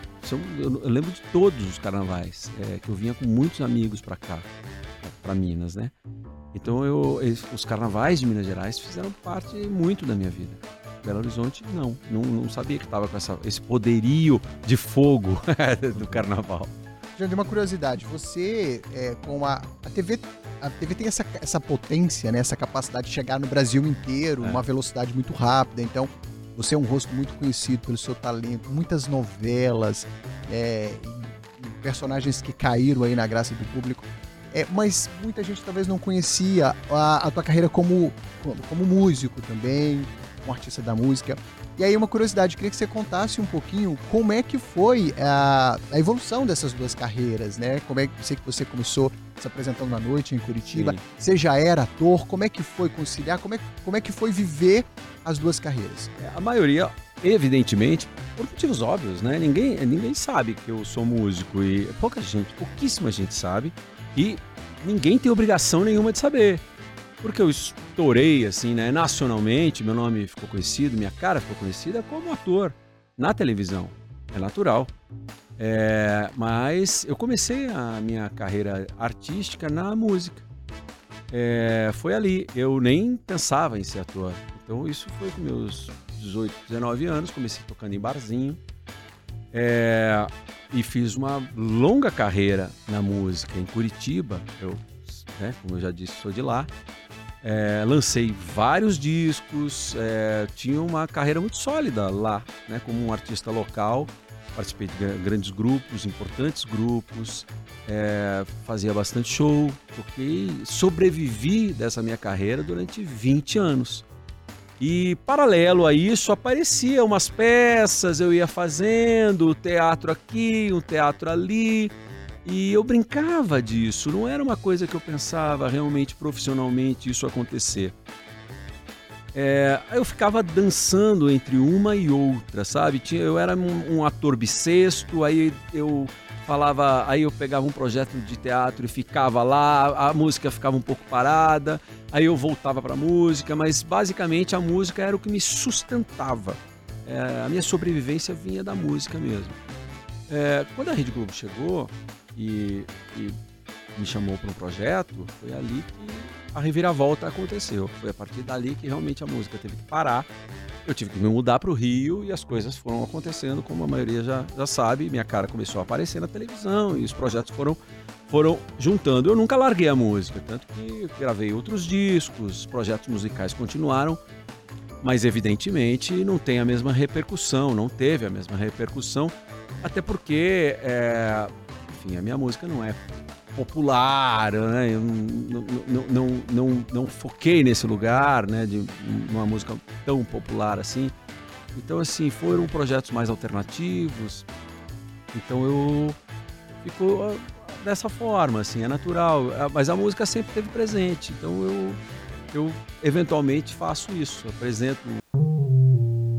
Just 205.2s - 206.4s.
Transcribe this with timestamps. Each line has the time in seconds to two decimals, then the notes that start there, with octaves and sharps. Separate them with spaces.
205.34 C#3
205.39 D#3
205.58 C#3
205.66 C3
205.94 A#2